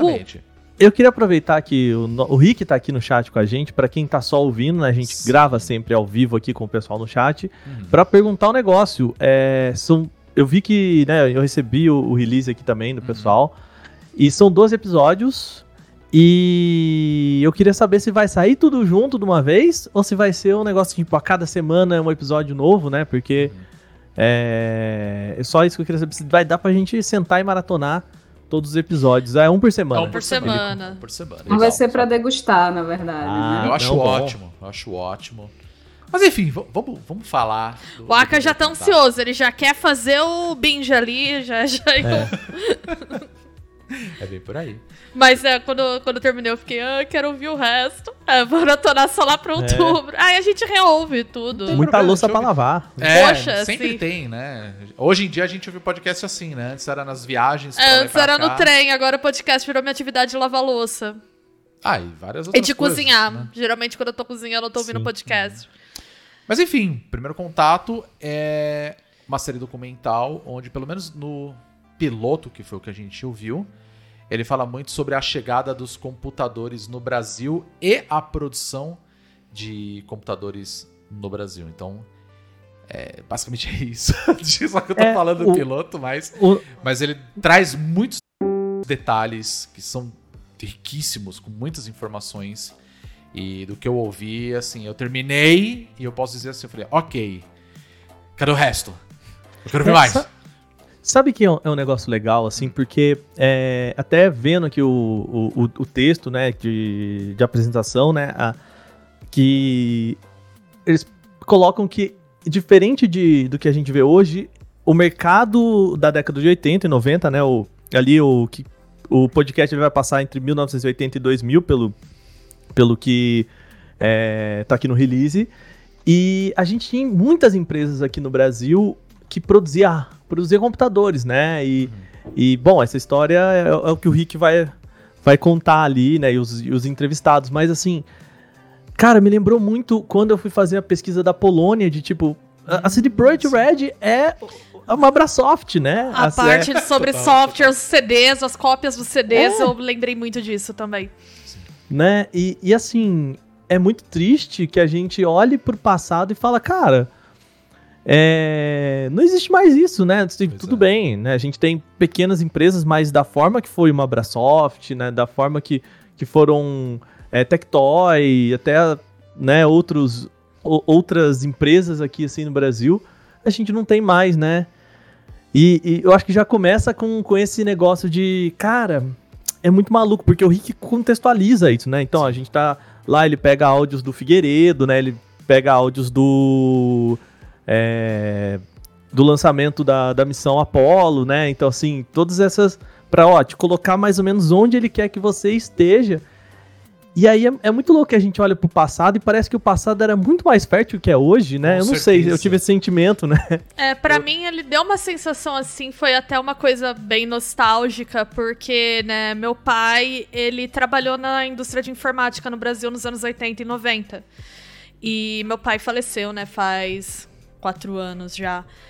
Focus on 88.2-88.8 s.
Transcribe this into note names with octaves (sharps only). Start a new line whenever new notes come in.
G3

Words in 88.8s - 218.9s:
detalhes que são riquíssimos, com muitas informações. E do que eu ouvi, assim, eu terminei e eu posso dizer assim, eu falei, ok, cadê o resto? Eu quero ver mais. Sabe que é um, é um negócio legal, assim, porque é, até vendo aqui o, o, o- texto, né, de, de apresentação, né, a- que eles colocam que, diferente de, do que a gente vê hoje, o mercado da década de 80 e 90, né, o, ali o, que, o podcast vai passar entre 1980 e 2000, pelo, pelo que é, tá aqui no release, e a gente tinha muitas empresas aqui no Brasil que produzia, produzia computadores, né? E, e bom, essa história é, é o que o Rick vai, vai contar ali, né? E os, e os entrevistados. Mas assim, cara, me lembrou muito quando eu fui fazer a pesquisa da Polônia, de tipo, a, a CD Projekt Red é uma Abrasoft, né? A Assim, parte é- sobre Total, software, os CDs, as cópias dos CDs, É. eu lembrei muito disso também. né? E, e assim, é muito triste que a gente olhe pro passado e fala, cara, é, não existe mais isso, né? Assim, Pois Tudo é. bem, né? A gente tem pequenas empresas, mas da forma que foi uma Abrasoft, né? Da forma que, que foram é, Tectoy, até né, outros, o- outras empresas aqui assim no Brasil, a gente não tem mais, né? E, e eu acho que já começa com, com esse negócio de, cara, é muito maluco, porque o Rick contextualiza isso, né? Então a gente tá lá, ele pega áudios do Figueiredo, né? Ele pega áudios do. É, do lançamento da, da missão Apollo, né? Então, assim, todas essas. Pra, ó, te colocar mais ou menos onde ele quer que você esteja. E aí é, é muito louco que a gente olha pro passado e parece que o passado era muito mais fértil que é hoje, né? Com eu não sei, certeza. eu tive esse sentimento, né? É, pra mim ele deu uma sensação assim, foi até uma coisa bem nostálgica, porque, né, meu pai, ele trabalhou na indústria de informática no Brasil nos anos 80 e 90. E meu pai faleceu, né, faz quatro anos já.